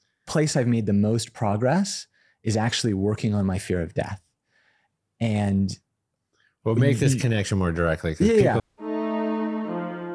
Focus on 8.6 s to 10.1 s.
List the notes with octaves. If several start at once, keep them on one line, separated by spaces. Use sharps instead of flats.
A3 D#4
F3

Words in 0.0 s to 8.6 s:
place I've made the most progress is actually working on my fear of death. And we'll make this connection more directly because Yeah, people yeah.